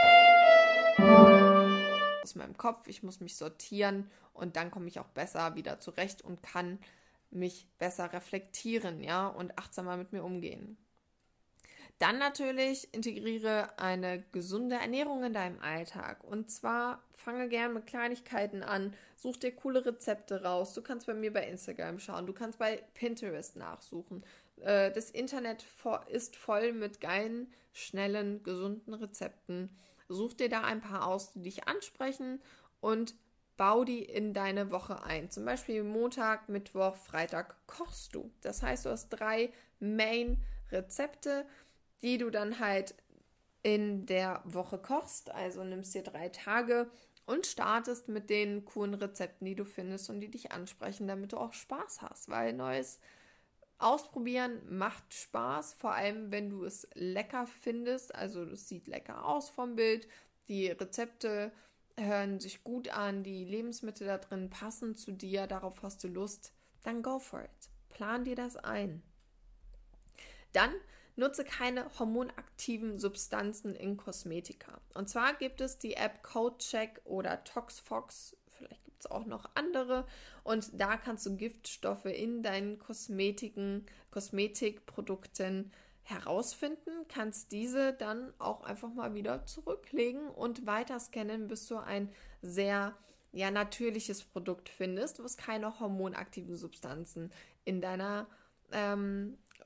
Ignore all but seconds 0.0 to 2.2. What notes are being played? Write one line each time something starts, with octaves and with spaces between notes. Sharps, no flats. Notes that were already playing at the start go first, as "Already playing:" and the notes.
Already playing: F5
E5
G3 D5
A3
G3
D5